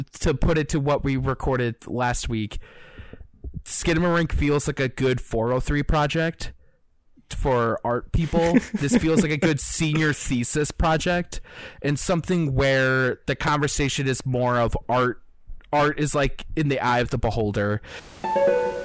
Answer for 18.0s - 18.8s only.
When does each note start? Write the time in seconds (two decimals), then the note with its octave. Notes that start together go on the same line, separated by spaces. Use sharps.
18.24 A5
18.36 C#5
18.47 B4